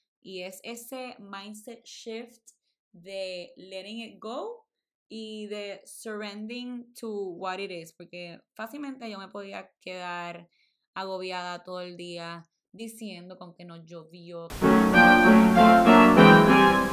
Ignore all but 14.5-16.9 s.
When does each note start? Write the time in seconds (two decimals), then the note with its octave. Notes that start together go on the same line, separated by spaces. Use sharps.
14.62 D#3 F#3 A3 C#4
14.93 F3 A#3 D4 G5
15.25 F#3 A3 C#4
15.55 F3 A3 C4 F5
15.86 F#3 A#3 D4 E5
16.18 E3 G#3 C4 G5
16.48 G3 C4 G#5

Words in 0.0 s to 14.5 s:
Y es ese mindset shift de letting it go y de surrendering to what it is, porque fácilmente yo me podía quedar agobiada todo el día diciendo con que no llovió,